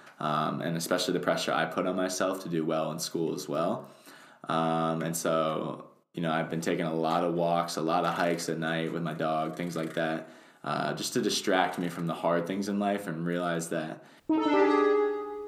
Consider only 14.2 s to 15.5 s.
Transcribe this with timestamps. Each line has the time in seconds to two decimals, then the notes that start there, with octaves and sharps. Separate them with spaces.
14.29 D#4
14.37 A4
14.45 D4
14.53 G4
14.61 G#4